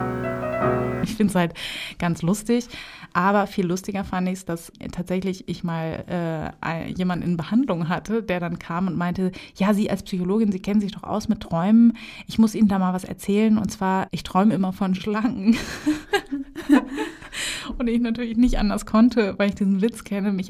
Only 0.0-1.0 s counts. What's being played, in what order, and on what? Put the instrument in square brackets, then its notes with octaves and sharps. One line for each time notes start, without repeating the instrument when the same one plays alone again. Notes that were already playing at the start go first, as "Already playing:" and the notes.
Already playing: [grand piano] C#2 B2 F#3 F#5
E5
D#5
E5
C#2 B2 F#3 D#5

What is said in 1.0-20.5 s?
ich finde es halt ganz lustig. Aber viel lustiger fand ich es, dass tatsächlich ich mal äh, jemanden in Behandlung hatte, der dann kam und meinte, ja, Sie als Psychologin, Sie kennen sich doch aus mit Träumen. Ich muss Ihnen da mal was erzählen. Und zwar, ich träume immer von Schlangen. und ich natürlich nicht anders konnte, weil ich diesen Witz kenne, mich